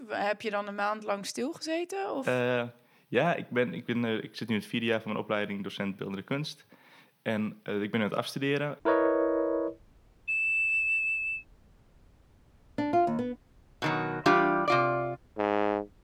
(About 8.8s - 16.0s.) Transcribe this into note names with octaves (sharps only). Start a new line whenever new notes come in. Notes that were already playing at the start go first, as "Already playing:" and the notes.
E4 A#4 B4 C#5 D#5
E7
D4
F4
D#2
B3
B2 D#3 F#3
E3 G3 D4 F4 G4
C3 F4 D5
G#2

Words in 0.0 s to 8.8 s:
Heb je dan een maand lang stilgezeten? Of? Uh, ja, ik, ben, ik, ben, uh, ik zit nu in het vierde jaar van mijn opleiding docent beeldende kunst. En uh, ik ben aan het afstuderen.